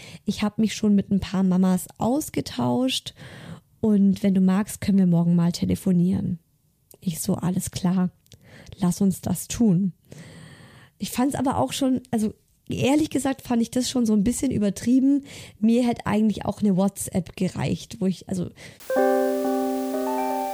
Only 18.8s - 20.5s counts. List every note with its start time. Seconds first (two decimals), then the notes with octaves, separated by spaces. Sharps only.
18.90 C5
18.96 C4 G4 D5
19.45 C4 G4
19.93 C4 G4 D#5
20.07 A5
20.18 G5
20.30 D5